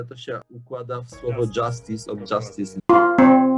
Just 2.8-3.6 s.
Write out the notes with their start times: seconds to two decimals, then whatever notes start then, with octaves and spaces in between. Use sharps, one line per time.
2.89 F4
3.19 C4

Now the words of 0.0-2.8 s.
to się układa w słowo justice, justice od Justice